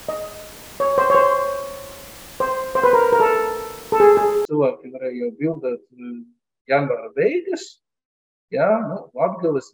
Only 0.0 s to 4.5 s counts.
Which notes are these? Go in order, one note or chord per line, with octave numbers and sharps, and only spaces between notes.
D#5
C#5
C5
C#5
C5
C5
C5
B4
A#4
A#4
A4
A4
G#4
G#4